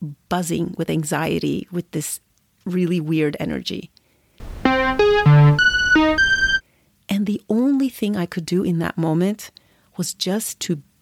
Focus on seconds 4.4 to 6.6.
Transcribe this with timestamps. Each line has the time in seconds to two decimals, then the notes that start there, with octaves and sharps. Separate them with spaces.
4.65 C4
4.99 G#4
5.26 D3
5.59 F#6
5.95 D#4
6.18 G6